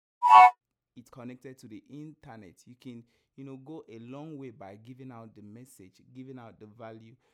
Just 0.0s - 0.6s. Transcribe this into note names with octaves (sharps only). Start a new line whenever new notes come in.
F#5 A5 B5 C#6